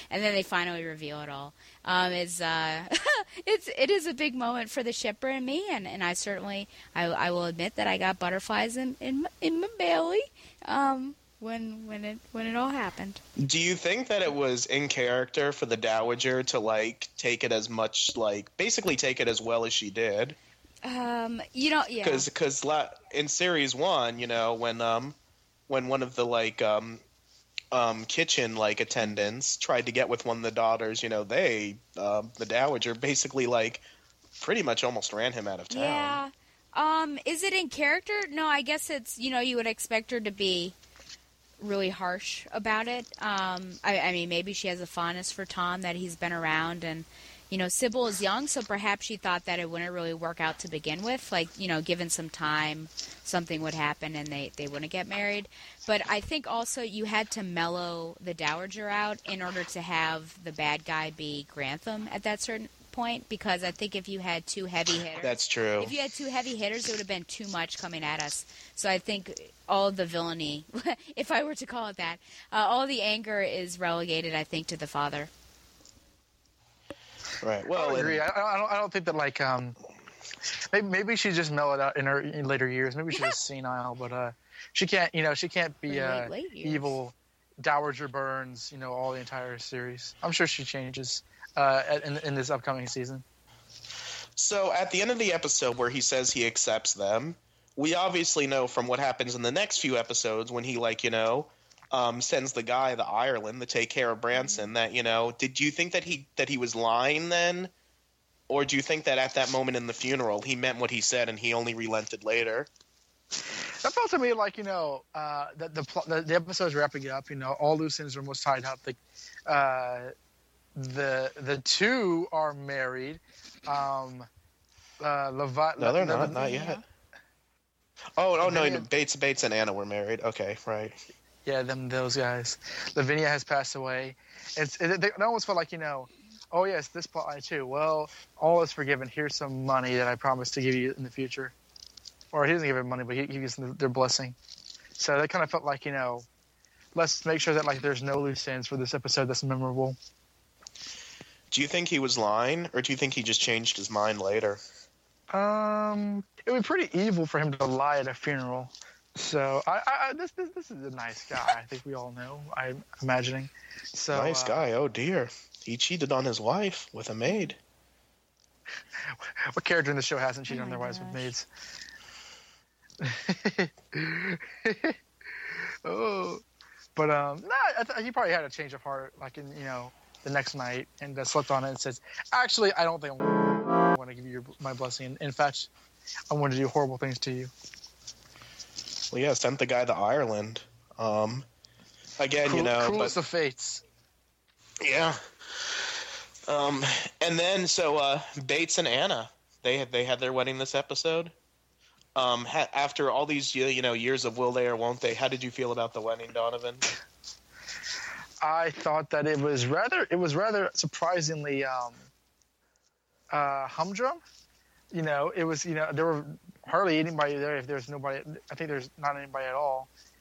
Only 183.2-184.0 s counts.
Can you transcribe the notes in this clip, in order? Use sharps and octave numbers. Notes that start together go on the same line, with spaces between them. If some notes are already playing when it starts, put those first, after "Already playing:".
Already playing: D3 F3 G#3 C#4 E4
F3 A#3 C#4 E4 G4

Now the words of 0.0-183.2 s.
And then they finally reveal it all. Um, is, uh, it's, it is a big moment for the shipper and me, and, and I certainly, I, I will admit that I got butterflies in, in, in my belly, um, when, when it, when it all happened. Do you think that it was in character for the Dowager to like take it as much like basically take it as well as she did? Um, you know, yeah. Because because la- in series one, you know when um when one of the like um um kitchen like attendants tried to get with one of the daughters, you know they um the Dowager basically like pretty much almost ran him out of town. Yeah. Um, is it in character? No, I guess it's you know you would expect her to be really harsh about it. Um, I, I mean maybe she has a fondness for Tom that he's been around, and you know Sybil is young, so perhaps she thought that it wouldn't really work out to begin with. Like you know, given some time, something would happen and they they wouldn't get married. But I think also you had to mellow the dowager out in order to have the bad guy be Grantham at that certain point because I think if you had two heavy hitters That's true. if you had two heavy hitters, it would have been too much coming at us. So I think all the villainy, if I were to call it that, uh, all the anger is relegated, I think, to the father. right. Well, I agree. I, I don't. I don't think that like um, maybe maybe she just mellowed out in her in later years. Maybe she's just senile, but uh, she can't. You know, she can't be Late, uh, late years. evil Dowager Burns. You know, all the entire series. I'm sure she changes uh, in in this upcoming season. So at the end of the episode where he says he accepts them, we obviously know from what happens in the next few episodes when he like, you know, um, sends the guy to Ireland to take care of Branson that, you know, did you think that he that he was lying then? Or do you think that at that moment in the funeral he meant what he said and he only relented later? That felt to me like you know uh, that the, the the episode's wrapping up. You know, all loose ends are almost tied up. The uh, the the two are married. Um, uh, Levi- No, they're not, not yet. Oh, oh no, Lavinia- no, Bates Bates and Anna were married. Okay, right. Yeah, them those guys. Lavinia has passed away. It's it, they, almost felt like you know, oh yes, this plot line too. Well, all is forgiven. Here's some money that I promised to give you in the future, or he doesn't give her money, but he, he gives them their blessing. So that kind of felt like you know, let's make sure that like there's no loose ends for this episode that's memorable. Do you think he was lying or do you think he just changed his mind later? Um, it would be pretty evil for him to lie at a funeral. So I, I, I this, this this is a nice guy. I think we all know. I'm imagining. So nice uh, guy. Oh dear. He cheated on his wife with a maid. What character in the show hasn't cheated Oh on their my wives with maids? oh, but um, no, I th- he probably had a change of heart, like in you know the next night, and uh, slept on it and says, "Actually, I don't think I'm